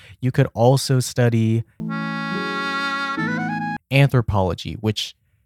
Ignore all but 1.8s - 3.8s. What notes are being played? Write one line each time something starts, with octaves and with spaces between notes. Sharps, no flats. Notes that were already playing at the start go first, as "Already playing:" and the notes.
Already playing: E3 A3 E4
C#4
F#3 A3 E4 G#4
A2 E3 B3 D#4 A4
B4
F#5
G#5
G#5